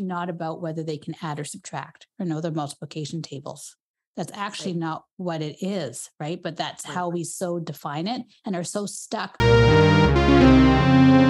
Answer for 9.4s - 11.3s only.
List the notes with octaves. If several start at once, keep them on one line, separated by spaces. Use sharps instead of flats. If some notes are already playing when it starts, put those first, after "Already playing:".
Already playing: C2 A#2 A#4
G2 D#3
C#2 C#3
F4
C#4
C2 C3 D#3 C4
F2 C#3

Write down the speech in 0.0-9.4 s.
not about whether they can add or subtract or know their multiplication tables. That's actually right. not what it is, right? But that's right. how we so define it and are so stuck